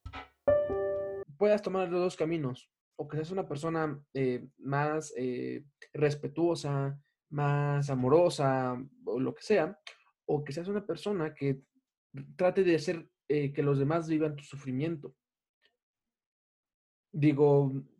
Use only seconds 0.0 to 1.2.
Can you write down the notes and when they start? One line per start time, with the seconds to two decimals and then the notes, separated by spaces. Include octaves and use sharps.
0.48 D5
0.70 G4